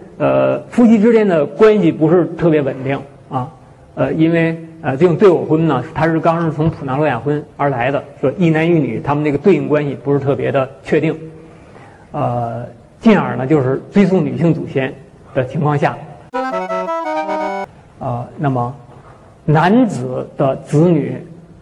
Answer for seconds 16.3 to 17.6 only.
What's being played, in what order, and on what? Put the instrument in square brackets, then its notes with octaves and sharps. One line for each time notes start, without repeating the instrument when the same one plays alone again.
[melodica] C4 B4
C5
F#3 E5
F#5
F#3 E5
E4 E5
D#4 F#5
G5
G3
F#5
G3 F#5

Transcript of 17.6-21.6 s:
啊，那么男子的子女